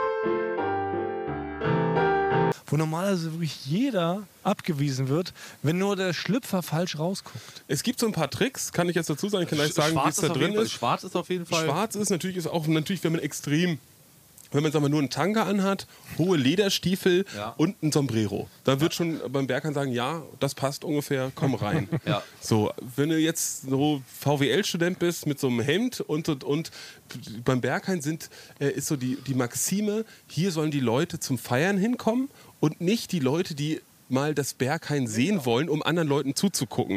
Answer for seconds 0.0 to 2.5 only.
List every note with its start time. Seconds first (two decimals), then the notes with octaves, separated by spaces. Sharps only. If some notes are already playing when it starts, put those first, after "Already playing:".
Already playing: A4 C5
0.23 F3 A3
0.57 G2 G4 A#4
0.93 F3 A3
1.27 D2
1.61 C3 E3 A3
1.95 D2 G4 A#4
2.30 C3 E3 A3